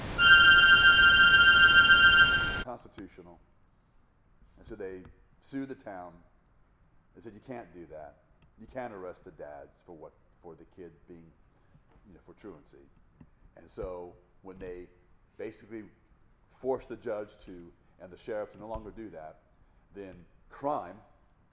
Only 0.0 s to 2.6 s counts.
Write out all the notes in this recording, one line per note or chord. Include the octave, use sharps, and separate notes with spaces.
F6 G6